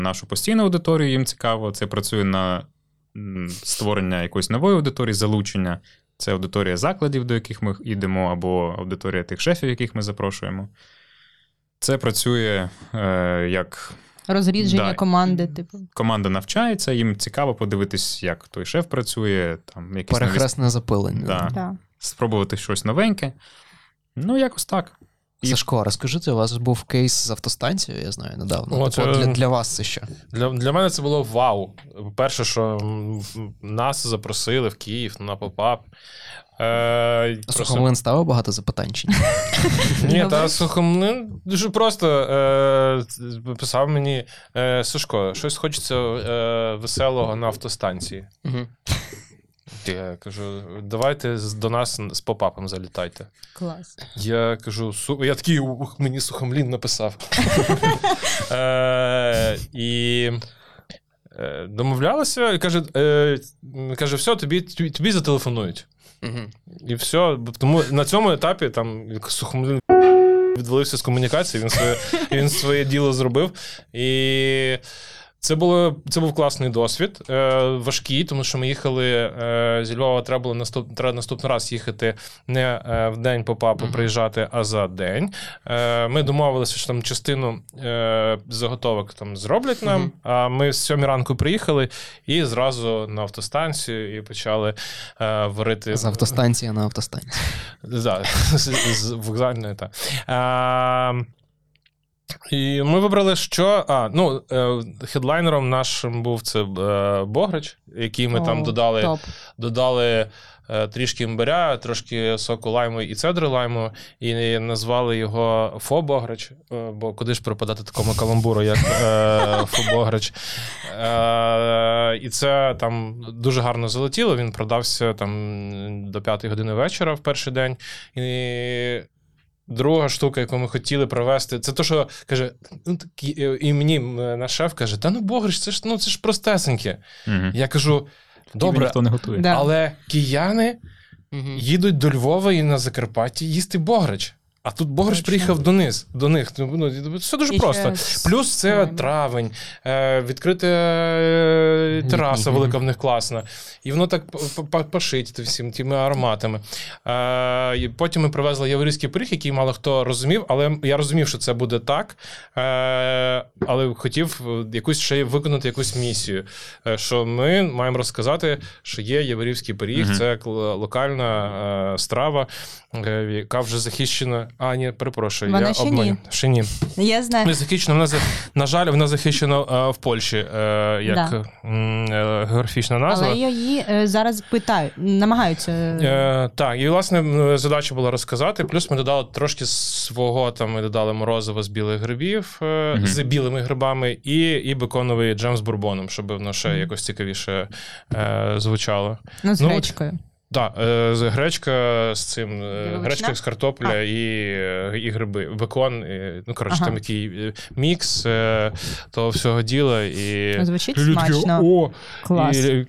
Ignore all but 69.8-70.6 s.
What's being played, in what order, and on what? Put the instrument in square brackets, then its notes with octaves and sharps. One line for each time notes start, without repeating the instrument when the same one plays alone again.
[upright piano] F#4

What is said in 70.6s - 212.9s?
відвалився з комунікації, він своє, він своє діло зробив. І це, було, це був класний досвід, е, важкий, тому що ми їхали е, зі Львова, треба було наступ, треба наступний раз їхати не е, в день по папу приїжджати, а за день. Е, ми домовилися, що там частину е, заготовок там зроблять нам. Мгм. А ми з 7 ранку приїхали і зразу на автостанцію і почали е, варити З автостанції на автостанцію. Да, з, з вокзальної, так. І ми вибрали, що. А, ну, е, хедлайнером нашим був це е, Бограч, який ми там додали, Топ. додали е, трішки імбиря, трошки соку лайму і цедри лайму, і назвали його Фо Бограч, е, бо куди ж пропадати такому каламбуру, як Фо Бограч. Е, і це там дуже гарно залетіло. Він продався там до п'ятої години вечора в перший день. І друга штука, яку ми хотіли провести, це то, що каже, ну, такі, е, і мені м, наш шеф каже: Та ну Богриш, це ж ну це ж простесеньке. Угу. Я кажу. Добре, ніхто не готує. Але кияни їдуть до Львова і на Закарпатті їсти Бограч. А тут Бограч приїхав до них. До них. Ну, все дуже І просто. ще Плюс це травень, е, відкрита е, тераса велика в них класна. І воно так п- п- всім тими ароматами. Е, потім ми привезли яворівський пиріг, який мало хто розумів, але я розумів, що це буде так. Е, але хотів якусь ще виконати якусь місію. Е, що ми маємо розказати, що є яворівський пиріг, це локальна е, страва, е, яка вже захищена. А, ні, перепрошую, Вона я ще ні. обманю. Ще ні. Я знаю. Не захищена, вона за- на жаль, вона захищена е, в Польщі е, як Да. м, е, географічна назва. Але її е, зараз питають, намагаються. Е, так, і власне м, задача була розказати. Плюс ми додали трошки свого. Там ми додали морозиво з білих грибів е, Мгм. з білими грибами, і, і беконовий джем з бурбоном, щоб воно ще якось цікавіше е, звучало. Ну, з ну, гречкою. Так, е, гречка з цим е, гречка з картопля А. і, е, і гриби. Бекон. І, ну, коротше, Ага. там який мікс е, того всього діла. І Звучить люди смачно. О, Клас. і,